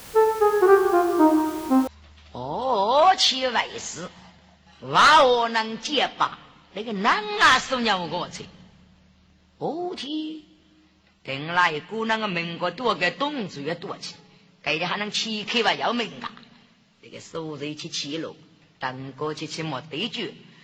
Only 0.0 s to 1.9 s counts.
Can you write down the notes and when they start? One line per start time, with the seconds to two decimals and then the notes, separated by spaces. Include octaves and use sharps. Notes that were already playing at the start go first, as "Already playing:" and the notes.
0.15 A4
0.41 G#4
0.62 F#4
0.67 G4
0.93 F4
1.19 D#4
1.71 C4